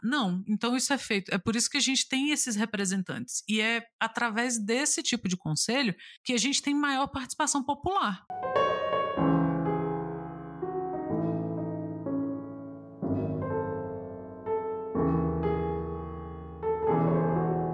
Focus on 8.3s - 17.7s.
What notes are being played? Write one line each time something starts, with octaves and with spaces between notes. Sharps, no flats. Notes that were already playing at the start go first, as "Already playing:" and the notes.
Already playing: F#5
C5
C#5
D#5
C#5
C#2 C#3 E3 C5
G#4
F#4
D#4
A1 A2 E3
D#4
C#4
G#1 F#2 D#3
C5
A4
A4
D#2 C#3 E3
G#4
A4
A4
E1 E2 C#3 E3 G#4
C#5
C5
A4
G#4
F#4